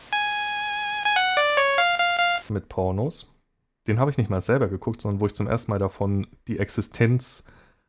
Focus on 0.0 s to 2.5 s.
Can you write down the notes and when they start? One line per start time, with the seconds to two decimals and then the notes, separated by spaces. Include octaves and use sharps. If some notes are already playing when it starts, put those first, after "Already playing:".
0.13 G#5
1.06 G#5
1.16 F#5
1.37 D5
1.57 C#5
1.78 F5
1.99 F5
2.19 F5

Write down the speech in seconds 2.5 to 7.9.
mit Pornos, den habe ich nicht mal selber geguckt, sondern wo ich zum ersten Mal davon die Existenz